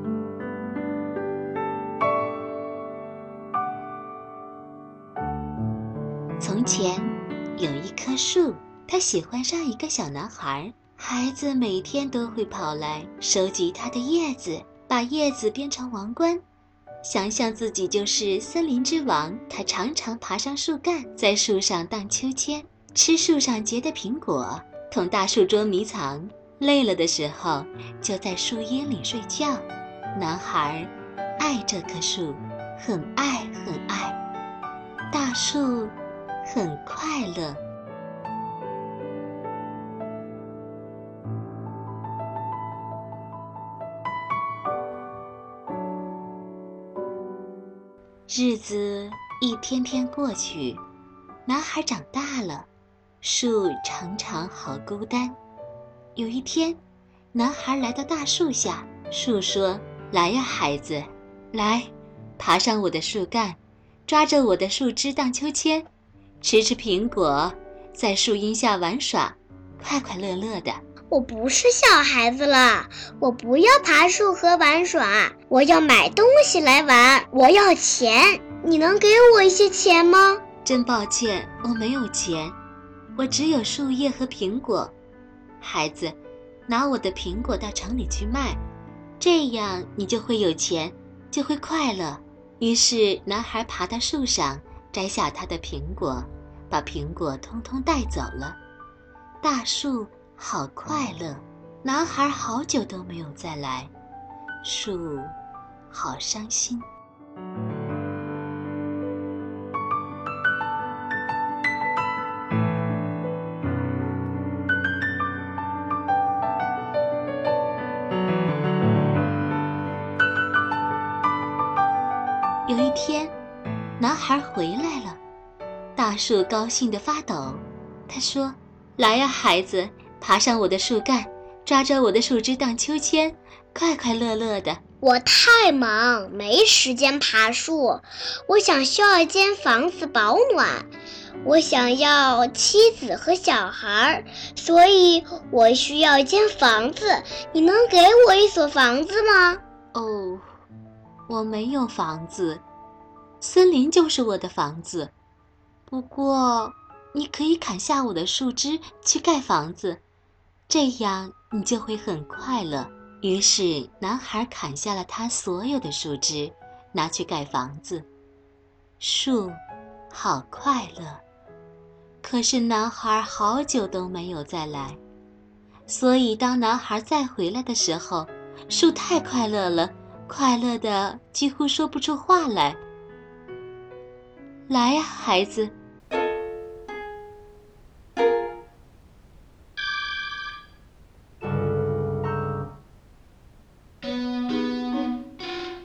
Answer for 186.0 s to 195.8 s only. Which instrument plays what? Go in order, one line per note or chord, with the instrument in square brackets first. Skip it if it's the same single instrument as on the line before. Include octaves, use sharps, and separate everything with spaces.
[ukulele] F4 A4 C#5 D#5
G#4
F4 G#4 A#4
[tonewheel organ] D6 G6 G#6
[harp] G1 C#2 F#4 A4 E7
A#5 C#6 E6 G6
[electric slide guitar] B3 [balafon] C#5
[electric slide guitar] B3 [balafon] D#4 G4 G#4
[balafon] C4 D#4 C#5
[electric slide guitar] F4 F#4